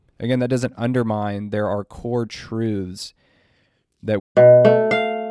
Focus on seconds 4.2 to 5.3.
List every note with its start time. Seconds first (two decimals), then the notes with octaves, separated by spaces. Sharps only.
4.37 B2
4.65 A3
4.91 F5